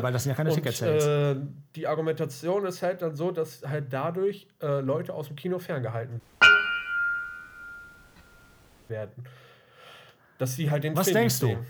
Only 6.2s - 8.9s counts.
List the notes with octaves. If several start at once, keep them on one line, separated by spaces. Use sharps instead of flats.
F6 F#6 D7 D#7 F7 F#7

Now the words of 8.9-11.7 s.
werden. Dass sie halt den Was Film denkst du?